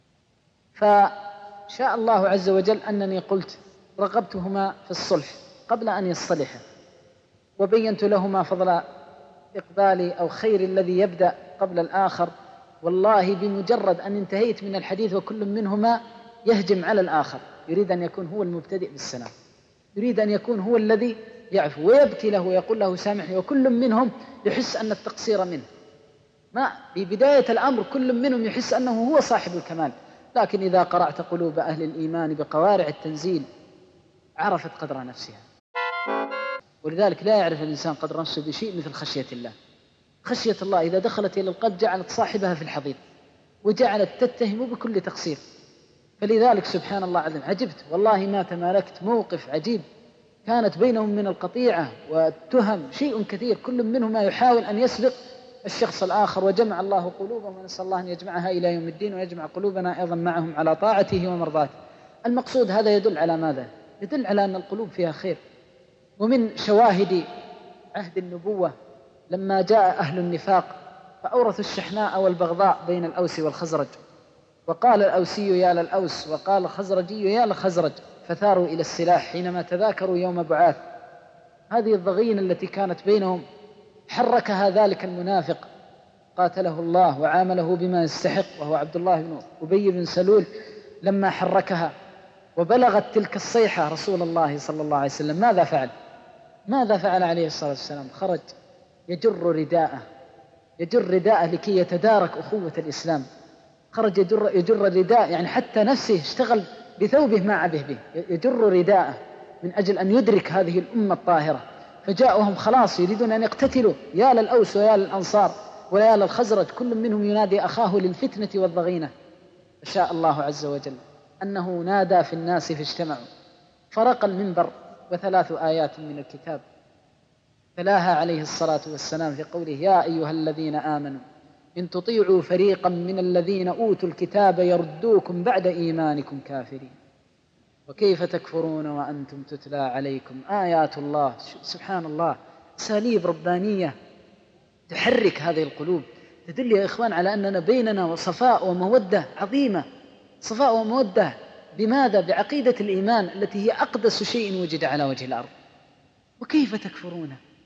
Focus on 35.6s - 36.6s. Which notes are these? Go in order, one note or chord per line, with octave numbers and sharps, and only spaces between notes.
B4 F5 A5 B5 C6
F5 C6
A3 C#4 G4 B4
C5 C#5 F6